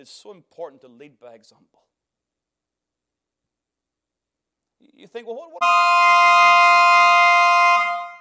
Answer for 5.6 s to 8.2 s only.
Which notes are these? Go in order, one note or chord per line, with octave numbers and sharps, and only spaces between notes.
F5 C6 D#6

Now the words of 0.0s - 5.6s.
is so important to lead by example. You think, well, what